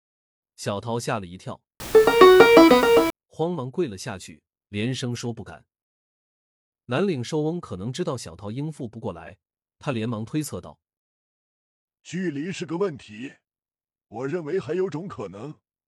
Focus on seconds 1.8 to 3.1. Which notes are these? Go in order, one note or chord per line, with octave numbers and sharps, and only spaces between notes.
A4
A#4
F#4
A#4
E4
B3
A#4
E4